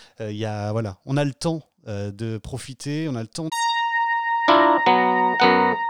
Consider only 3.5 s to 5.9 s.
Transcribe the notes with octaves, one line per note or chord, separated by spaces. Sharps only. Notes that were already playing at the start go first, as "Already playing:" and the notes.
A#5
D4 E4 F4
F#3 B3
F#2 B3 F#5